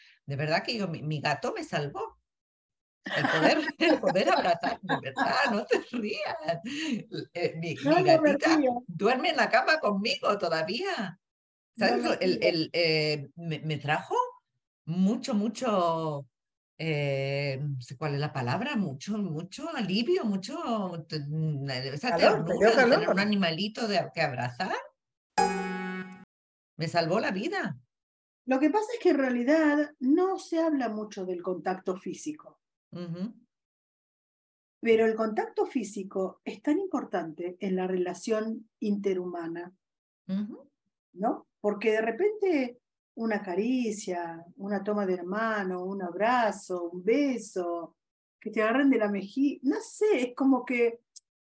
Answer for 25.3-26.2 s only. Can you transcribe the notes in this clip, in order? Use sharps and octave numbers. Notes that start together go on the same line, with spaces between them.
F#3 A#3 G4 G5 G#5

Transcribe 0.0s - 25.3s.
De verdad que yo, mi, gato me salvó. El poder, el poder abrazar, de verdad, no te rías. Eh, mi, gatita duerme en la cama conmigo todavía. ¿Sabes? el, el, eh, me, me, trajo mucho, mucho eh, no sé cuál es la palabra, mucho, mucho alivio, mucho, esa ternura tener un animalito de, que abrazar,